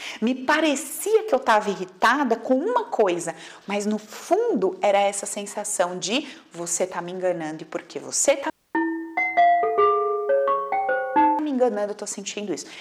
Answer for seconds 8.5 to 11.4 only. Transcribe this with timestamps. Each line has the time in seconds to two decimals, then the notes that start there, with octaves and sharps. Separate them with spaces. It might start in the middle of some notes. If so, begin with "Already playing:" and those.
8.75 E4
9.17 F#5
9.37 F5
9.63 A4
9.78 G#4
10.29 C#5
10.48 C#6
10.72 G5
10.89 C5
11.16 D#4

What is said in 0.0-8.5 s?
Me parecia que eu estava irritada com uma coisa, mas no fundo era essa sensação de você está me enganando e porque você está